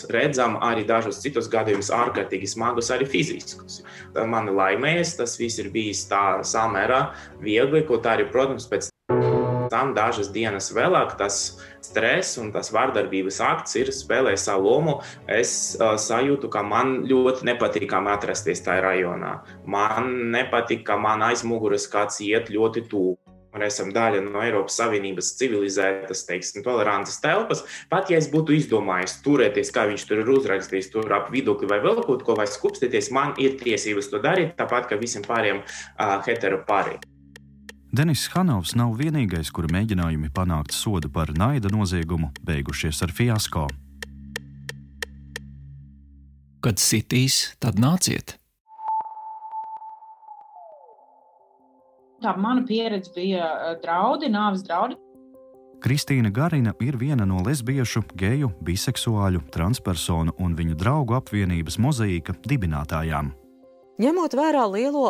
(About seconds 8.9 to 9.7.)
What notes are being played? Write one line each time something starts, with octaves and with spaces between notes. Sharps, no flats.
B2 A4
B2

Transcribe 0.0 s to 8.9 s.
redzam, arī dažos citos gadījumos ārkārtīgi smagus, arī fiziskus. Man laimēs, tas viss ir bijis tā samērā viegli, kaut arī, protams, pēc